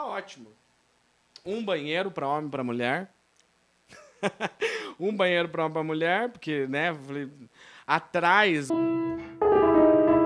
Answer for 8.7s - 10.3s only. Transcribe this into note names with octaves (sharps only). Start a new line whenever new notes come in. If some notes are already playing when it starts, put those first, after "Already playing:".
Already playing: E4
G#4
G4
E4
D#4
E4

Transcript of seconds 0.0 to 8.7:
ótimo. Um banheiro para homem e para mulher. um banheiro para homem e para mulher, porque, né, atrás,